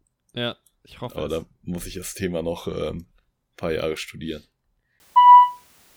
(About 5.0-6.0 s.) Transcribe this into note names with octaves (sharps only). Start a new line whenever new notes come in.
B5